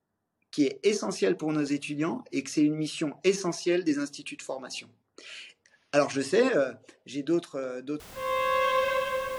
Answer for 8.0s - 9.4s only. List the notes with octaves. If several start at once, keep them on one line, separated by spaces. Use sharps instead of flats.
C5 C#5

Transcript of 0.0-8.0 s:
qui est essentielle pour nos étudiants et que c'est une mission essentielle des instituts de formation. Alors je sais, euh, j'ai d'autres, euh,